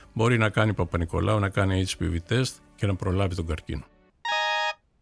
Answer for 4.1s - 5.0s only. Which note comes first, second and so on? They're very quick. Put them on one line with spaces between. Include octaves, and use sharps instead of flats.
A#5 G#5 D#5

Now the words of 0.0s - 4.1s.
μπορεί να κάνει Παπα-Νικολάου, να κάνει HPV test και να προλάβει τον καρκίνο.